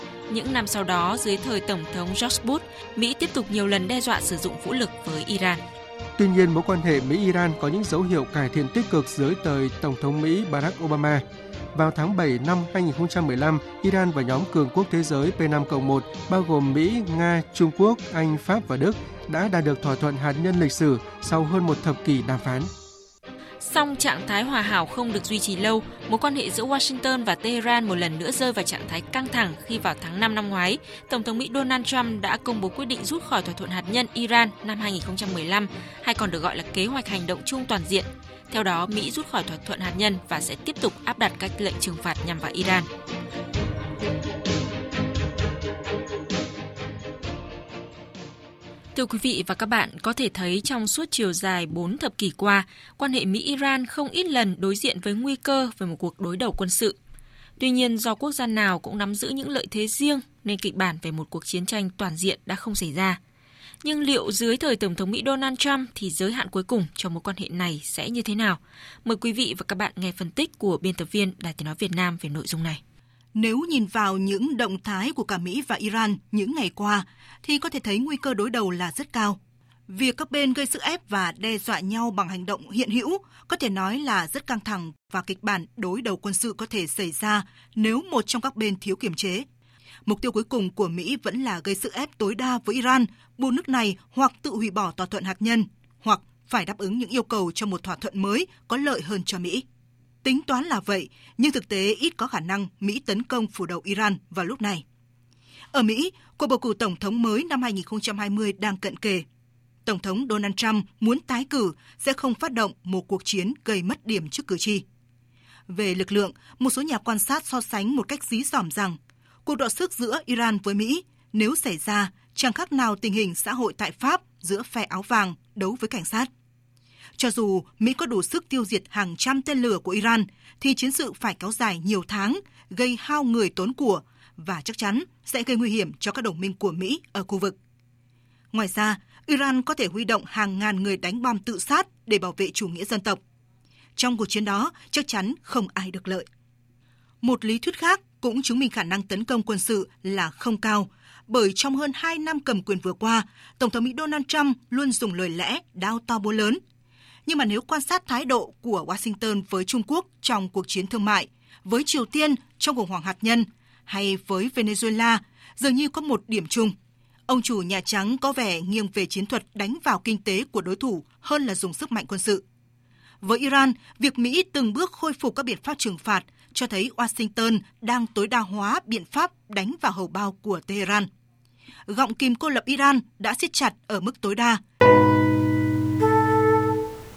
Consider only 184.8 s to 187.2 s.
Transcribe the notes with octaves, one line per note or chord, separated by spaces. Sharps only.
G#2 B2 D#4 B4
A4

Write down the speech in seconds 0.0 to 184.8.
Những năm sau đó, dưới thời Tổng thống George Bush, Mỹ tiếp tục nhiều lần đe dọa sử dụng vũ lực với Iran. Tuy nhiên, mối quan hệ Mỹ-Iran có những dấu hiệu cải thiện tích cực dưới thời Tổng thống Mỹ Barack Obama. Vào tháng 7 năm 2015, Iran và nhóm cường quốc thế giới P5-1 bao gồm Mỹ, Nga, Trung Quốc, Anh, Pháp và Đức đã đạt được thỏa thuận hạt nhân lịch sử sau hơn một thập kỷ đàm phán. Song trạng thái hòa hảo không được duy trì lâu, mối quan hệ giữa Washington và Tehran một lần nữa rơi vào trạng thái căng thẳng khi vào tháng 5 năm ngoái, Tổng thống Mỹ Donald Trump đã công bố quyết định rút khỏi thỏa thuận hạt nhân Iran năm 2015, hay còn được gọi là kế hoạch hành động chung toàn diện. Theo đó, Mỹ rút khỏi thỏa thuận hạt nhân và sẽ tiếp tục áp đặt các lệnh trừng phạt nhằm vào Iran. Thưa quý vị và các bạn, có thể thấy trong suốt chiều dài 4 thập kỷ qua, quan hệ Mỹ-Iran không ít lần đối diện với nguy cơ về một cuộc đối đầu quân sự. Tuy nhiên, do quốc gia nào cũng nắm giữ những lợi thế riêng nên kịch bản về một cuộc chiến tranh toàn diện đã không xảy ra. Nhưng liệu dưới thời Tổng thống Mỹ Donald Trump thì giới hạn cuối cùng cho mối quan hệ này sẽ như thế nào? Mời quý vị và các bạn nghe phân tích của biên tập viên Đài Tiếng Nói Việt Nam về nội dung này. Nếu nhìn vào những động thái của cả Mỹ và Iran những ngày qua, thì có thể thấy nguy cơ đối đầu là rất cao. Việc các bên gây sức ép và đe dọa nhau bằng hành động hiện hữu có thể nói là rất căng thẳng và kịch bản đối đầu quân sự có thể xảy ra nếu một trong các bên thiếu kiểm chế. Mục tiêu cuối cùng của Mỹ vẫn là gây sức ép tối đa với Iran, buộc nước này hoặc tự hủy bỏ thỏa thuận hạt nhân, hoặc phải đáp ứng những yêu cầu cho một thỏa thuận mới có lợi hơn cho Mỹ. Tính toán là vậy, nhưng thực tế ít có khả năng Mỹ tấn công phủ đầu Iran vào lúc này. Ở Mỹ, cuộc bầu cử tổng thống mới năm 2020 đang cận kề. Tổng thống Donald Trump muốn tái cử sẽ không phát động một cuộc chiến gây mất điểm trước cử tri. Về lực lượng, một số nhà quan sát so sánh một cách dí dỏm rằng cuộc đọ sức giữa Iran với Mỹ nếu xảy ra chẳng khác nào tình hình xã hội tại Pháp giữa phe áo vàng đấu với cảnh sát. Cho dù Mỹ có đủ sức tiêu diệt hàng trăm tên lửa của Iran, thì chiến sự phải kéo dài nhiều tháng, gây hao người tốn của và chắc chắn sẽ gây nguy hiểm cho các đồng minh của Mỹ ở khu vực. Ngoài ra, Iran có thể huy động hàng ngàn người đánh bom tự sát để bảo vệ chủ nghĩa dân tộc. Trong cuộc chiến đó, chắc chắn không ai được lợi. Một lý thuyết khác cũng chứng minh khả năng tấn công quân sự là không cao, bởi trong hơn 2 năm cầm quyền vừa qua, Tổng thống Mỹ Donald Trump luôn dùng lời lẽ đao to búa lớn nhưng mà nếu quan sát thái độ của Washington với Trung Quốc trong cuộc chiến thương mại, với Triều Tiên trong khủng hoảng hạt nhân hay với Venezuela, dường như có một điểm chung. Ông chủ Nhà Trắng có vẻ nghiêng về chiến thuật đánh vào kinh tế của đối thủ hơn là dùng sức mạnh quân sự. Với Iran, việc Mỹ từng bước khôi phục các biện pháp trừng phạt cho thấy Washington đang tối đa hóa biện pháp đánh vào hầu bao của Tehran. Gọng kìm cô lập Iran đã siết chặt ở mức tối đa,